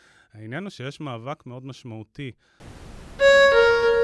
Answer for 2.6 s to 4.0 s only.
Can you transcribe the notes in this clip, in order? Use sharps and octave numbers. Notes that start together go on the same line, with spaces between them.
C#5
A#4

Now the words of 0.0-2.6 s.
העניין הוא שיש מאבק מאוד משמעותי